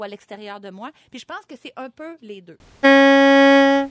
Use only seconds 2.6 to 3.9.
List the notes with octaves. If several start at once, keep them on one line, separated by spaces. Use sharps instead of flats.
C#4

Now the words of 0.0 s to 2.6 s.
à l'extérieur de moi? Puis je pense que c'est un peu les deux.